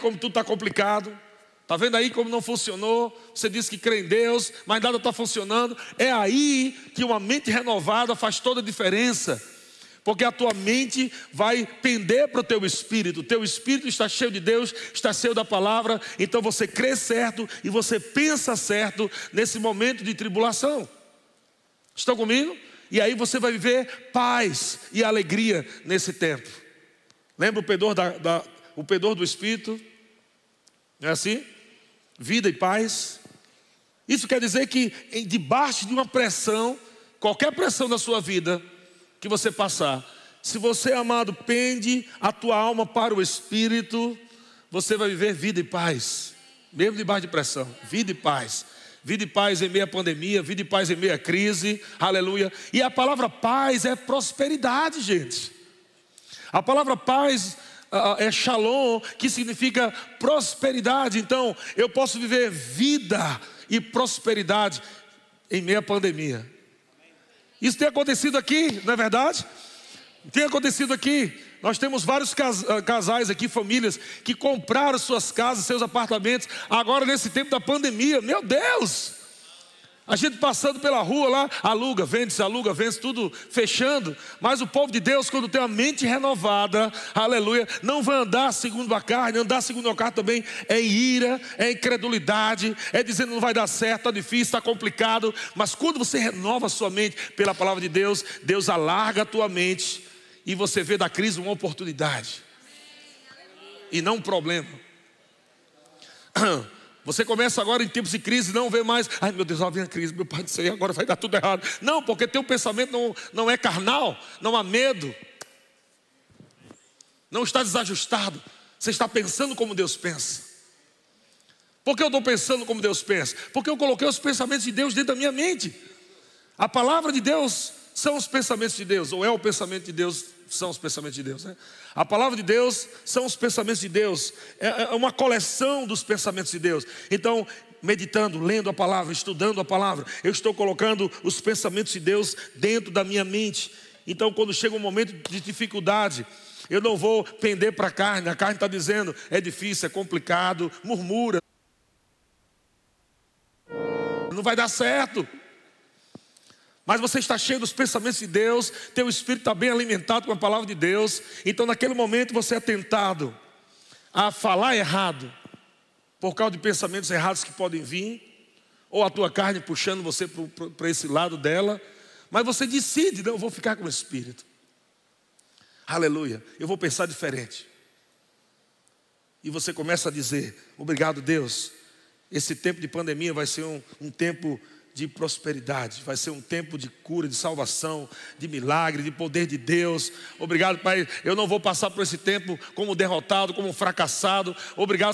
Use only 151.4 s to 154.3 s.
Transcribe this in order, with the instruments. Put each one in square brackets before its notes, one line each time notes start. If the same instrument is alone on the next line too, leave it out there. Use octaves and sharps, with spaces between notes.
[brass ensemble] A1 D3 F3 A#4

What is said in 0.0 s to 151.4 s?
como tudo está complicado? Está vendo aí como não funcionou? Você disse que crê em Deus, mas nada está funcionando. É aí que uma mente renovada faz toda a diferença porque a tua mente vai pender para o teu espírito. O teu espírito está cheio de Deus, está cheio da palavra, então você crê certo e você pensa certo nesse momento de tribulação. Estão comigo? E aí você vai viver paz e alegria nesse tempo. Lembra o pedor, da, da, o do Espírito? Não é assim? Vida e paz. Isso quer dizer que em, debaixo de uma pressão, qualquer pressão da sua vida, que você passar, se você, amado, pende a tua alma para o Espírito, você vai viver vida e paz, mesmo debaixo de pressão, vida e paz. Vida e paz em meio à pandemia, vida e paz em meio à crise, aleluia. E a palavra paz é prosperidade, gente. A palavra paz é shalom, que significa prosperidade. Então, eu posso viver vida e prosperidade em meio à pandemia. Isso tem acontecido aqui, não é verdade? Tem acontecido aqui. Nós temos vários ah, casais aqui, famílias, que compraram suas casas, seus apartamentos, agora nesse tempo da pandemia. Meu Deus! A gente passando pela rua lá, aluga, vende-se, aluga, vende-se, tudo fechando. Mas o povo de Deus, quando tem a mente renovada, aleluia, não vai andar segundo a carne, andar segundo a carne também é ira, é incredulidade, é dizendo não vai dar certo, está difícil, está complicado. Mas quando você renova a sua mente pela palavra de Deus, Deus alarga a tua mente e você vê da crise uma oportunidade e não um problema. Você começa agora em tempos de crise, não vê mais, ai meu Deus, vem a crise, meu pai disse agora vai dar tudo errado. Não, porque teu pensamento não, não é carnal, não há medo, não está desajustado, você está pensando como Deus pensa. Por que eu estou pensando como Deus pensa? Porque eu coloquei os pensamentos de Deus dentro da minha mente. A palavra de Deus são os pensamentos de Deus, ou é o pensamento de Deus são os pensamentos de Deus. Né? A palavra de Deus são os pensamentos de Deus, é, é uma coleção dos pensamentos de Deus. Então, meditando, lendo a palavra, estudando a palavra, eu estou colocando os pensamentos de Deus dentro da minha mente. Então, quando chega um momento de dificuldade, eu não vou pender para a carne, a carne está dizendo é difícil, é complicado, murmura,